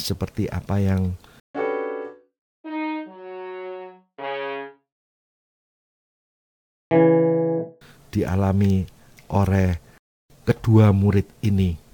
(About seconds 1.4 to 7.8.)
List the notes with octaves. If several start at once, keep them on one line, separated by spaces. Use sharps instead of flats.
C#4 D4 F#4 G4 A4 B4
D#4
F#3
C#3
C#3 E3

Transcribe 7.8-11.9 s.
dialami oleh kedua murid ini?